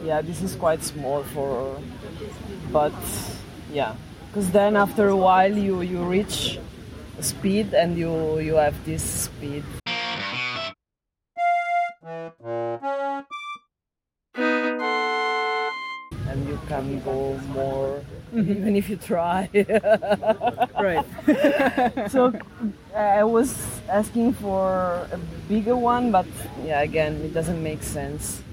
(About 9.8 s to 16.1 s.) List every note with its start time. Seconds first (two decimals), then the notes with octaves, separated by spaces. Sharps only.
9.87 F3 A#3
10.15 D2 G2
10.33 B2
10.55 G2 E5
11.37 F5
12.03 E3
12.41 A#2
12.82 C#4
13.31 D6
14.35 B3 D#4
14.80 A4 F#5 C6